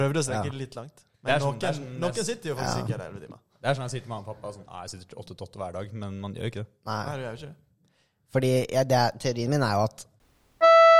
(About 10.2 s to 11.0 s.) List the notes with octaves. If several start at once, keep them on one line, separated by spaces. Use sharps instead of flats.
E5